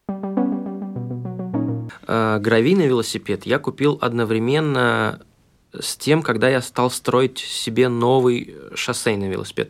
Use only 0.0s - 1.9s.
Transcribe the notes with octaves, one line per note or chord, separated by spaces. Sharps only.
G3
G3
G3 B3 C#4
G3
G3
G3
B2
B2
F#3
F#3
A#2 C#4 D#4
A#2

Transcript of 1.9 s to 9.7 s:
э, гравийный велосипед я купил одновременно с тем, когда я стал строить себе новый шоссейный велосипед.